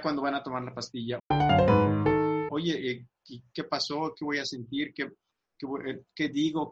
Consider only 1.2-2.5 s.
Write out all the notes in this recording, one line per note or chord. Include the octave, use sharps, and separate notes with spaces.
D3 G5
F#5
F#2 F5
C5
G#2 B4
D#3
D#3 A4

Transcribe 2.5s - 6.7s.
oye, eh, ¿qué pasó? ¿Qué voy a sentir? ¿Qué, qué, eh, qué digo?